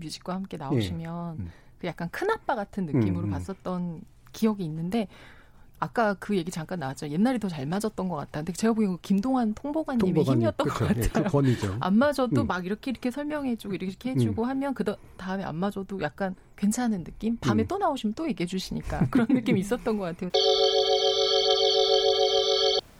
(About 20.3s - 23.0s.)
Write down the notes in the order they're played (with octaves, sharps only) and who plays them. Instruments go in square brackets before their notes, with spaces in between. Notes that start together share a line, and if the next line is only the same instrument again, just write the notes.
[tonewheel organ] G4 A4 C#5 F#5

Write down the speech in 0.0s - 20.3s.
뮤직과 함께 나오시면 네. 그 약간 큰 아빠 같은 느낌으로 음, 음. 봤었던 기억이 있는데 아까 그 얘기 잠깐 나왔죠. 옛날이 더 잘 맞았던 것 같다. 근데 제가 보기엔 김동완 통보관님의 통보관님. 힘이었던 그렇죠. 것 같아요. 예, 그 권위죠. 안 맞아도 음. 막 이렇게 이렇게 설명해주고 이렇게 해주고 음. 하면 그 다음에 안 맞아도 약간 괜찮은 느낌. 밤에 음. 또 나오시면 또 얘기해 주시니까 그런 느낌이 있었던 것 같아요.